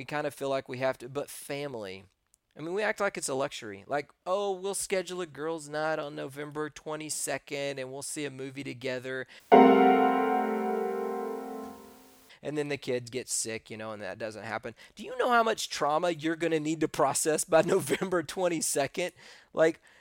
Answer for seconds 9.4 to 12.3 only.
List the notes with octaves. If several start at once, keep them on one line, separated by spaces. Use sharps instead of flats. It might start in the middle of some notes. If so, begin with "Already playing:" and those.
G3 A3 C4 A#4 F5 F#5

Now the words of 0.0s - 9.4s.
kind of feel like we have to, but family. I mean, we act like it's a luxury. Like, oh, we'll schedule a girls' night on November 22nd and we'll see a movie together.